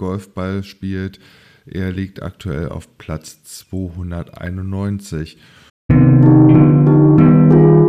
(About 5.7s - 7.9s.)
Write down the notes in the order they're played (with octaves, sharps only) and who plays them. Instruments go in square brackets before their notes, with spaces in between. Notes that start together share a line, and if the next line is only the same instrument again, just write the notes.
[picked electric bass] C3 D#3 [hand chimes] B3
[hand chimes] D#4 G4
[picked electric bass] D#3
[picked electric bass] D3 F3 [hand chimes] B3
[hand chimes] D#4 G4
[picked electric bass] D#3 G3 [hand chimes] B3
[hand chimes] F4 G#4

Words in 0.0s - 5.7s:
Golfball spielt. Er liegt aktuell auf Platz 291.